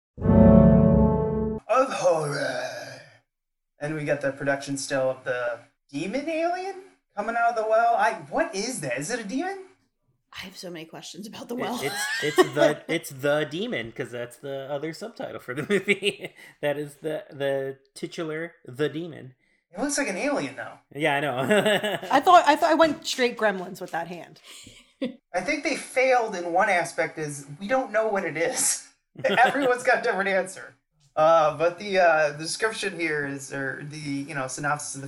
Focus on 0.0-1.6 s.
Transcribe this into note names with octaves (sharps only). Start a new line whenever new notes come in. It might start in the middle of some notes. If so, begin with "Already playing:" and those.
G1 C2 D3 F3 F#3 A3
C#2 A3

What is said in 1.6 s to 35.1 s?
of horror. And we got the production still of the demon alien coming out of the well. I, what is that? Is it a demon? I have so many questions about the It- well. it's it's the it's the demon because that's the other subtitle for the movie. that is the the titular the demon. It looks like an alien, though. Yeah, I know. I thought I thought I went straight Gremlins with that hand. I think they failed in one aspect is we don't know what it is. Everyone's got a different answer. Uh, but the uh, the description here is, or the you know synopsis of the